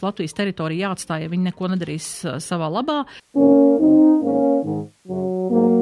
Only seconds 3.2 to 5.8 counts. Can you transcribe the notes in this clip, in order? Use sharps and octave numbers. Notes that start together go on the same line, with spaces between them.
F2 C3 D#3 A#3 C#4
F#2 C#3 C4 D#4
G#2 D#3 A#3 C#4
G#2 D#3
F#2 C#3 F#3
G#2 F#3 A#3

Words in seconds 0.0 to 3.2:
Latvijas teritorija jāatstāja, ja viņi neko nedarīs uh, savā labā,